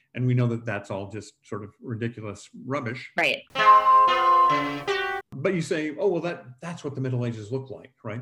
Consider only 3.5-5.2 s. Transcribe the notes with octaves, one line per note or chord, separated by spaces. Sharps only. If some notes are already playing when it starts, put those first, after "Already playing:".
G#3 C4
B3 F4
C#3
F#4 G4